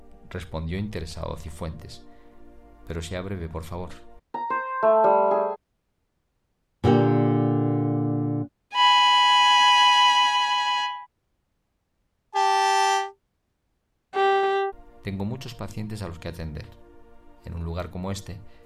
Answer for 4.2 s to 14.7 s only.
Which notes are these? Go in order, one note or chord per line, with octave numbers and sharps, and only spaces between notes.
A#5
C5
A3
G3
G#4
A#2 D3 A#3 G4
G#5 B5
G4 A5
G4